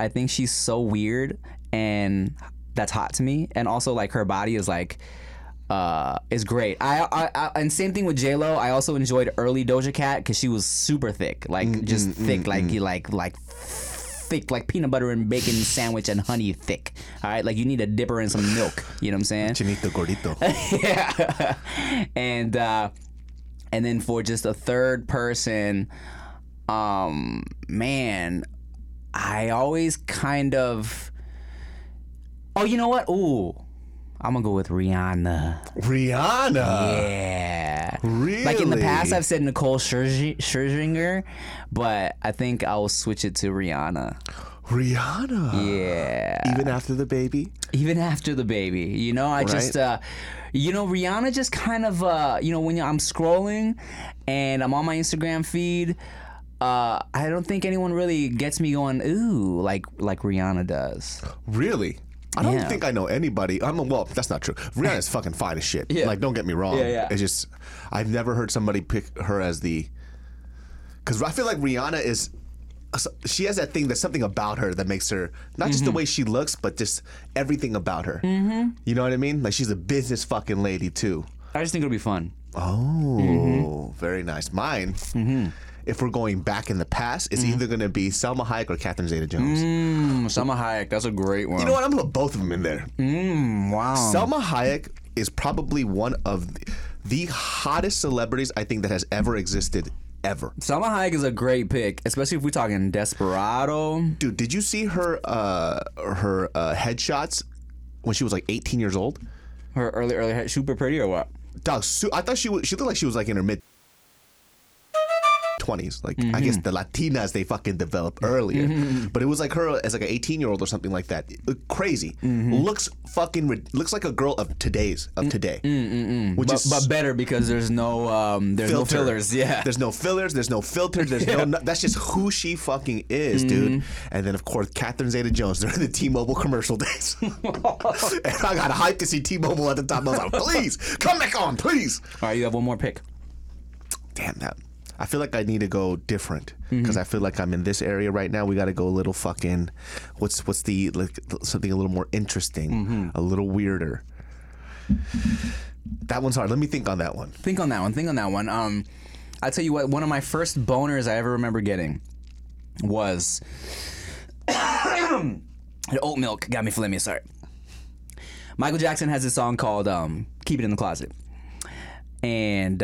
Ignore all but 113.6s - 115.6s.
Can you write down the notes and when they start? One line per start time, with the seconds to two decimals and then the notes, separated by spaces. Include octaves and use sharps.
114.94 D#5
115.08 E5
115.23 D6
115.43 E5